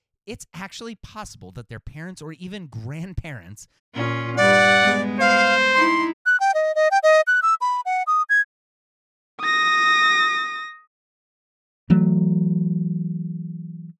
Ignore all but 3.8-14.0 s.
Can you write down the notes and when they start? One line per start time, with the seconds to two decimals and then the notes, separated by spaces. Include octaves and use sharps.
3.94 A#2 C#4 F4
4.37 G2 G3 D5 F#5
4.83 G#3 B3
5.20 C5 F5
5.74 D#4 E4 C6
6.26 F#6
6.40 G5
6.54 D#5
6.75 D#5
6.91 G5
7.03 D#5
7.27 F#6
7.43 E6
7.61 B5
7.86 F#5
8.07 D#6
8.29 G#6
9.41 D#6 A#6
11.90 E3 F#3 A3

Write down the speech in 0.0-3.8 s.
It's actually possible that their parents or even grandparents